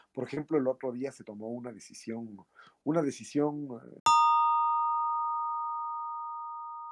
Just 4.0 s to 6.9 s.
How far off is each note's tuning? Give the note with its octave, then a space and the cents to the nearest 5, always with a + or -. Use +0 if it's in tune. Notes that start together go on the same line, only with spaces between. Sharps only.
A#5 +0 D#6 -15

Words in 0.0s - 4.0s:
por ejemplo el otro día se tomó una decisión, una decisión